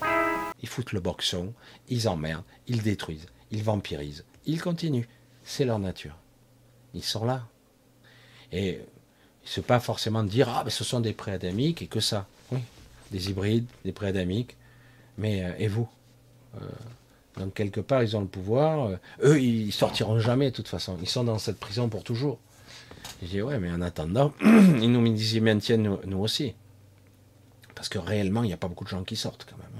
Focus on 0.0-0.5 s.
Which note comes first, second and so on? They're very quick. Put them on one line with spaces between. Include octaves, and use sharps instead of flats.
D#4 G#4 E4 E5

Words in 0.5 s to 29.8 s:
Ils foutent le boxon, ils emmerdent, ils détruisent, ils vampirisent, ils continuent. C'est leur nature. Ils sont là. Et n'est pas forcément dire ah, mais ce sont des préadamiques et que ça. Oui, des hybrides, des préadamiques. Mais euh, et vous euh, donc quelque part, ils ont le pouvoir. Euh, eux, ils sortiront jamais de toute façon. Ils sont dans cette prison pour toujours. Je dis ouais, mais en attendant, ils nous y maintiennent nous, aussi. Parce que réellement, il n'y a pas beaucoup de gens qui sortent quand même.